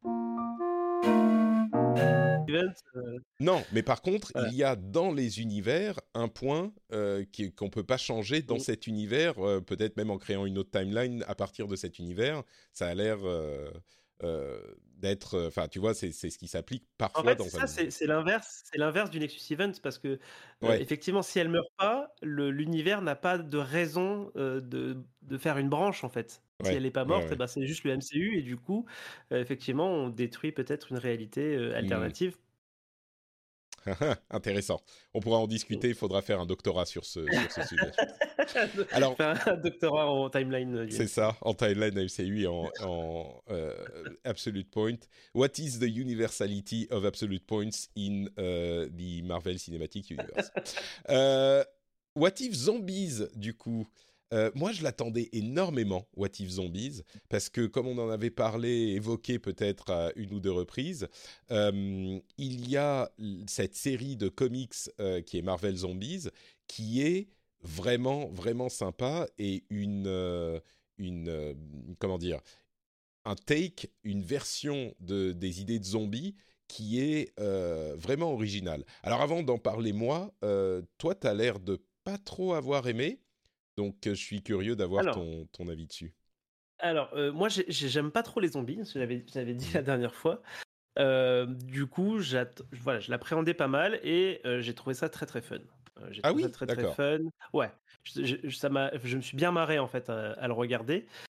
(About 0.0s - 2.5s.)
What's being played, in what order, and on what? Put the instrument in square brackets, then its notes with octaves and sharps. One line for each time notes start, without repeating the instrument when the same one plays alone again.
[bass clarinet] A#3 [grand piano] F4
[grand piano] D6
[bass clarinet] F4
[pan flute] A3 [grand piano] A#3 D#4 A#4
[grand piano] B2 A#3 F5 [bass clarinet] D4
[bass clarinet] D#3 [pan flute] C#5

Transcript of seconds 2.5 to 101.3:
Event, euh. Non, mais par contre, il y a dans les univers un point euh, qu'on peut pas changer dans cet univers. Peut-être même en créant une autre timeline à partir de cet univers. Ça a l'air. Euh, d'être. Euh, enfin, tu vois, c'est ce qui s'applique parfois en fait, dans ça, c'est l'inverse, c'est l'inverse du Nexus Event parce que euh, effectivement, si elle meurt pas, l'univers n'a pas de raison de, de, faire une branche en fait. Si elle n'est pas morte, ben, c'est juste le MCU et du coup, effectivement, on détruit peut-être une réalité mmh. alternative Intéressant. On pourra en discuter. Il faudra faire un doctorat sur ce, sujet. Alors, un doctorat en timeline. C'est ça, en timeline MCU et en, en euh, absolute point. What is the universality of absolute points in uh, the Marvel Cinematic Universe? what if zombies, du coup? Euh, moi, je l'attendais énormément, What If Zombies, parce que comme on en avait parlé, évoqué peut-être à une ou deux reprises, euh, il y a cette série de comics euh, qui est Marvel Zombies, qui est vraiment, vraiment sympa et une, une comment dire, un take, une version de, des idées de zombies qui est vraiment originale. Alors avant d'en parler moi, toi, tu as l'air de pas trop avoir aimé. Donc, euh, je suis curieux d'avoir ton, ton, avis dessus. Alors, euh, moi, j'aime pas trop les zombies, je l'avais dit la dernière fois. Euh, du coup, voilà, je l'appréhendais pas mal et j'ai trouvé ça très très fun. J'ai ah oui, ça très très fun. Ouais, je, ça je me suis bien marré en fait à, à le regarder.